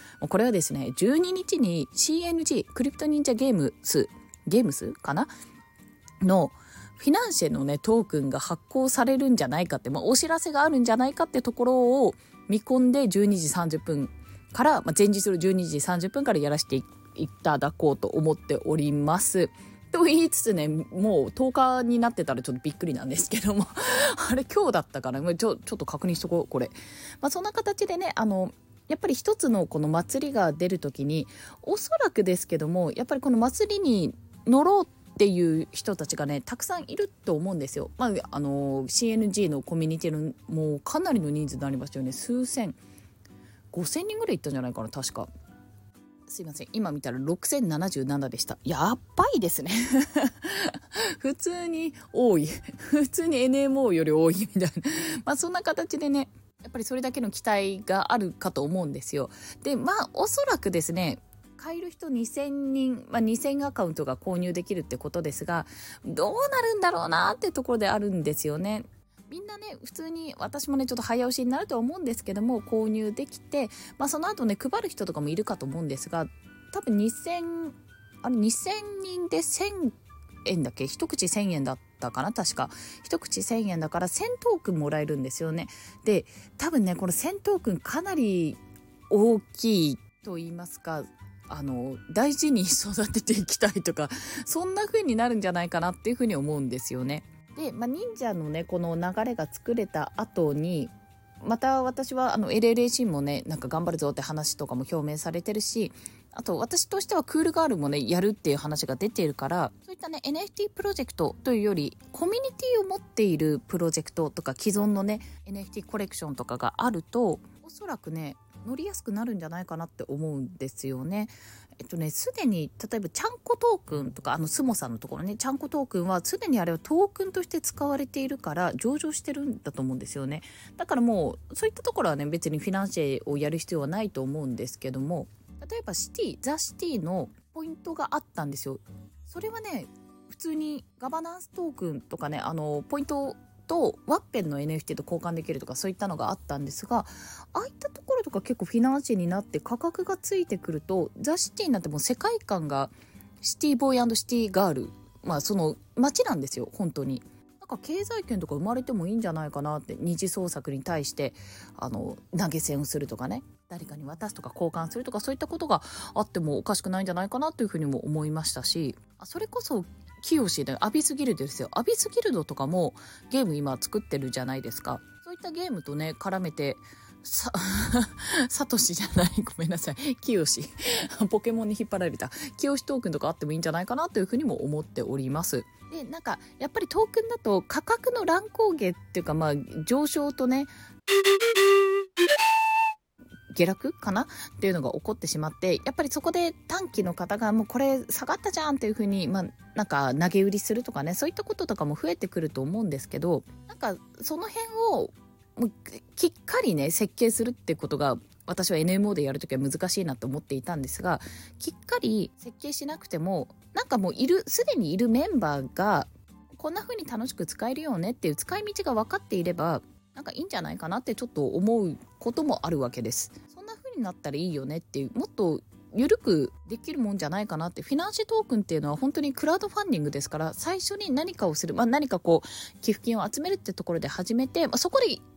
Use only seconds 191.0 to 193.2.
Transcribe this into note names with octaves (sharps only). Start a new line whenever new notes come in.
G4
G4
A#4
G4
F4
D5
A5